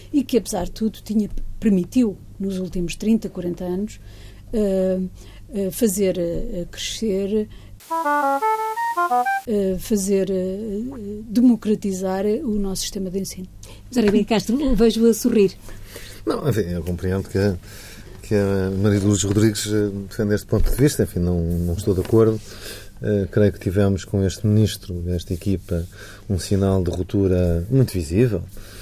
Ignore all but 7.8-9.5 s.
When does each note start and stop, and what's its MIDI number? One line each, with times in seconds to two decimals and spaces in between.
7.91 8.02 64
8.04 8.21 62
8.22 8.37 61
8.42 8.55 69
8.58 8.73 69
8.77 8.91 82
8.97 9.06 65
9.10 9.21 59
9.25 9.37 79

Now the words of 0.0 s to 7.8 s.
e que, apesar de tudo, tinha, permitiu, nos últimos 30, 40 anos, uh, uh, fazer crescer,